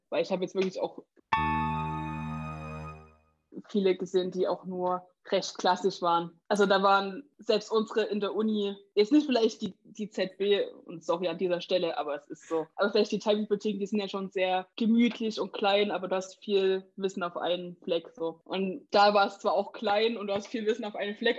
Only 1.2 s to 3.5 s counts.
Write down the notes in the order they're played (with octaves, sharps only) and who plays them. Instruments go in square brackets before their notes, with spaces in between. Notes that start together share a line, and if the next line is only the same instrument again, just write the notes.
[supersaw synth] D#2 D#6 [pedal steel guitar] A5 C#6